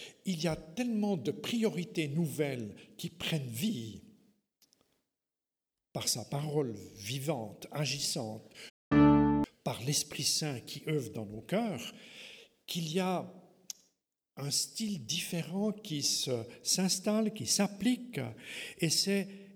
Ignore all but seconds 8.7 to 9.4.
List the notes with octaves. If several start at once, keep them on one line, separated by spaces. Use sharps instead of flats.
D2 D3 A3 D4